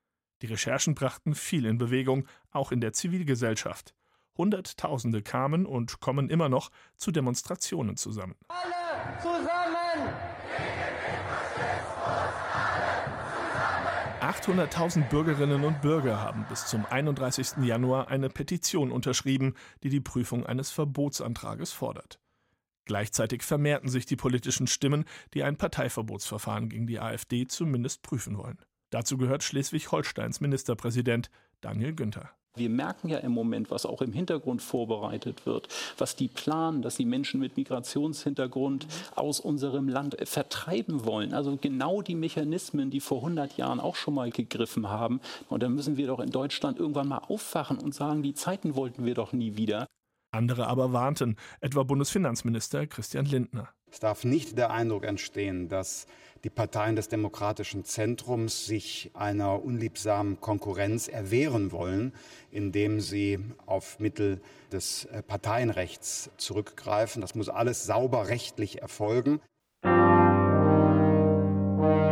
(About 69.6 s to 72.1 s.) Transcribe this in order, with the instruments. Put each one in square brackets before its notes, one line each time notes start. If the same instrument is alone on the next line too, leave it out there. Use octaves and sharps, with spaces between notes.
[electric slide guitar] G2 G3 C4 [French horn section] F3
[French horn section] D#3
D#3